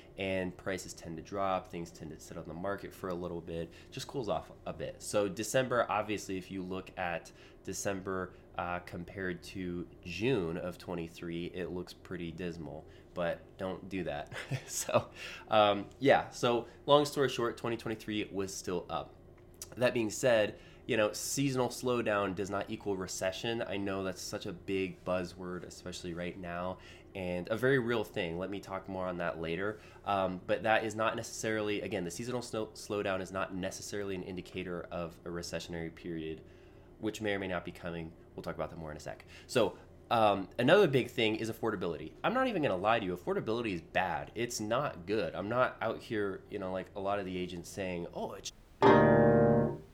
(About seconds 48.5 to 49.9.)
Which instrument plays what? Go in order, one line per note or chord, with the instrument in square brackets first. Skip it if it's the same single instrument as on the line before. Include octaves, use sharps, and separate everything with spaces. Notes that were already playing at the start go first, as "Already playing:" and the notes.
[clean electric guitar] D2 D#3 [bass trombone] A#2 [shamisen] D4 D#4 [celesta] G4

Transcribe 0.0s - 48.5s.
and prices tend to drop things tend to sit on the market for a little bit just cools off a bit. So december obviously if you look at december uh, compared to june of 23 it looks pretty dismal but don't do that. So um, yeah so long story short 2023 was still up. That being said you know, seasonal slowdown does not equal recession. I know that's such a big buzzword, especially right now, and a very real thing. Let me talk more on that later. Um, but that is not necessarily, again, the seasonal snow- slowdown is not necessarily an indicator of a recessionary period, which may or may not be coming. We'll talk about that more in a sec. So, um, another big thing is affordability. I'm not even going to lie to you. Affordability is bad. It's not good. I'm not out here, you know, like a lot of the agents saying, "Oh, it's